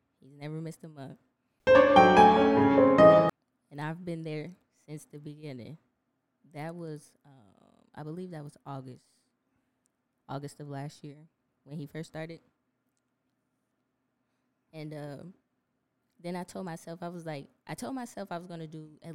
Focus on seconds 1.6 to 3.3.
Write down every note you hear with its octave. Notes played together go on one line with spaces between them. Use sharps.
C5
D4 C#5
F#3 G5
A3 G#5
C#4
C#3
C4
E3 D#5